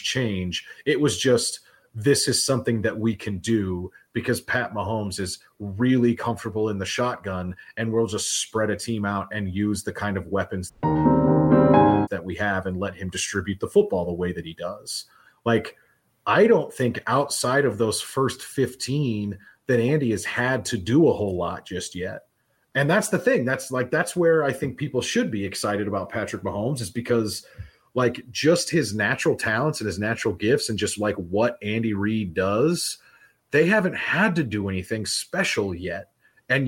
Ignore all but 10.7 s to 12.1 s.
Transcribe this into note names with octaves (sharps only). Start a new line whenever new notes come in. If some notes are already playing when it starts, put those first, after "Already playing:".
D#2 A#5
C#3 G3 C4
D#2
C#3 G3 C4
G#2 G#5